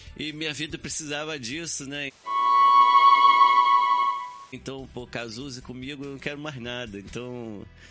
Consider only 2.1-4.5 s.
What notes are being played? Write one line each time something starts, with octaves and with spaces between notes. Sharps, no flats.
B5 C#6